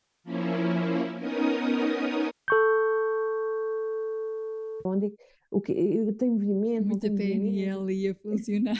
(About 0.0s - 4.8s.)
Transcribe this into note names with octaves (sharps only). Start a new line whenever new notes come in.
F3 A#3 C#4 E4
B3 C#4 D#4 A#4 D#6
A4 C#6 G6